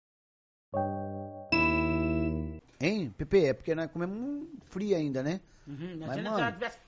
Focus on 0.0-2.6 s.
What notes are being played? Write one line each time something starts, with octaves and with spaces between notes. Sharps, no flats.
G2 C#5 D#5 G5
D#2 E4 E7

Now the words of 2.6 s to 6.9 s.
Hein, Pepe? É porque nós comemos um frio ainda, né? Uhum, Mas, mano, tivesse...